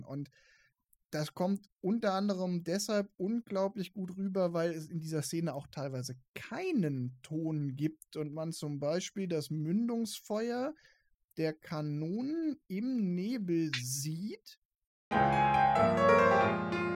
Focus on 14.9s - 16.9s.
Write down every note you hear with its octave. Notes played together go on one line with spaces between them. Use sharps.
C#2 C#3 E3 G#3 G5
G#5
G5
G2 F3 A#3 E5
C#5
A#4
C5
G4
A#2 F3 G#3 F4
F4